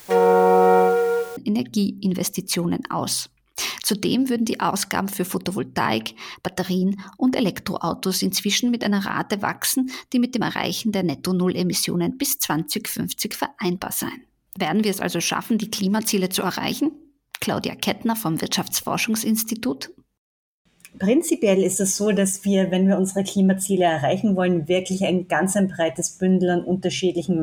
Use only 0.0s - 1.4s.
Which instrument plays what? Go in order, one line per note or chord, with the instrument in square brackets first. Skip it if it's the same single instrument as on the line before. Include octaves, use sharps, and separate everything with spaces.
[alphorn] F#3 [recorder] A#4